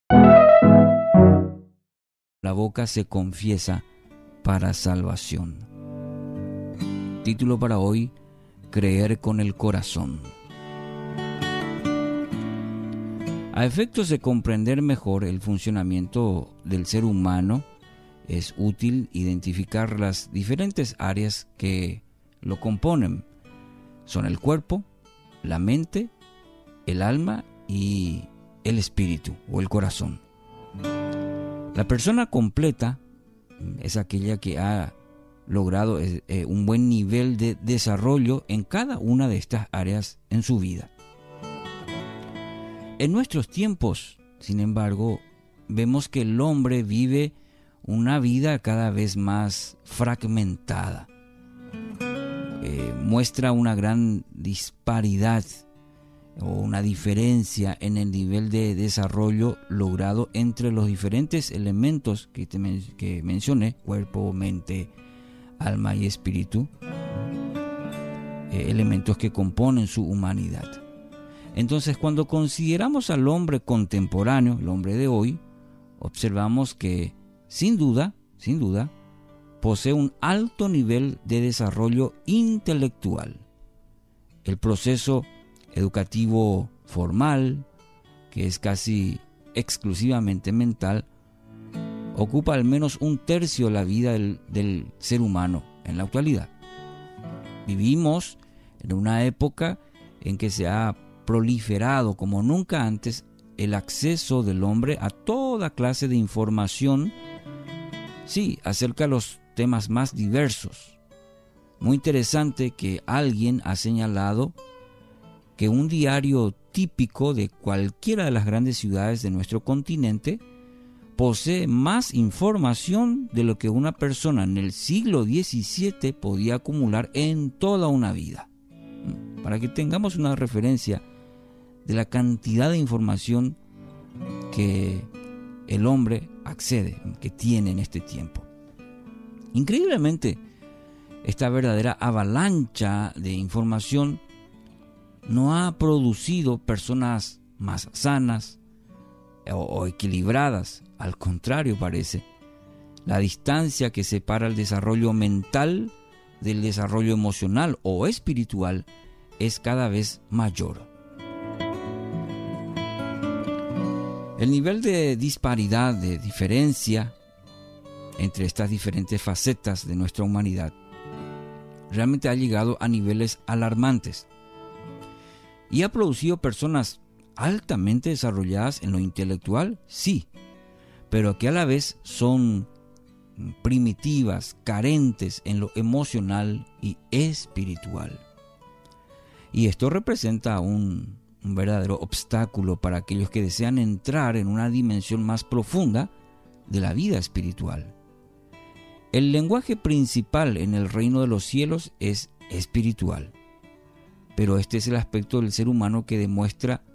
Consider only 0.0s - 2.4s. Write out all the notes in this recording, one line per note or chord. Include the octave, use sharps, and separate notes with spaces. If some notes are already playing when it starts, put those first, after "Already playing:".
E2 B2 G#3 B3 F#5
E5
D#5
E5
G#2 E3 G#3 B3
F#2 D#3 F#3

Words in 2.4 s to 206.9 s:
la boca se confiesa para salvación. Título para hoy, Creer con el corazón. A efectos de comprender mejor el funcionamiento del ser humano, es útil identificar las diferentes áreas que lo componen. Son el cuerpo, la mente, el alma y el espíritu o el corazón. La persona completa es aquella que ha logrado eh, eh, un buen nivel de desarrollo en cada una de estas áreas en su vida. En nuestros tiempos, sin embargo, vemos que el hombre vive una vida cada vez más fragmentada. Eh, muestra una gran disparidad o una diferencia en el nivel de desarrollo logrado entre los diferentes elementos que, que mencioné, cuerpo, mente, alma y espíritu, eh, elementos que componen su humanidad. Entonces, cuando consideramos al hombre contemporáneo, el hombre de hoy, observamos que, sin duda, sin duda, posee un alto nivel de desarrollo intelectual. El proceso educativo formal, que es casi exclusivamente mental, ocupa al menos un tercio la vida del, del, ser humano en la actualidad. Vivimos en una época en que se ha proliferado como nunca antes el acceso del hombre a toda clase de información, sí, acerca de los temas más diversos. Muy interesante que alguien ha señalado que un diario típico de cualquiera de las grandes ciudades de nuestro continente posee más información de lo que una persona en el siglo XVII podía acumular en toda una vida. Para que tengamos una referencia de la cantidad de información que el hombre accede, que tiene en este tiempo. Increíblemente, esta verdadera avalancha de información no ha producido personas más sanas o, equilibradas, al contrario parece. La distancia que separa el desarrollo mental del desarrollo emocional o espiritual es cada vez mayor. El nivel de disparidad, de diferencia entre estas diferentes facetas de nuestra humanidad realmente ha llegado a niveles alarmantes y ha producido personas altamente desarrolladas en lo intelectual, sí, pero que a la vez son primitivas, carentes en lo emocional y espiritual. Y esto representa un verdadero obstáculo para aquellos que desean entrar en una dimensión más profunda de la vida espiritual. El lenguaje principal en el reino de los cielos es espiritual, pero este es el aspecto del ser humano que demuestra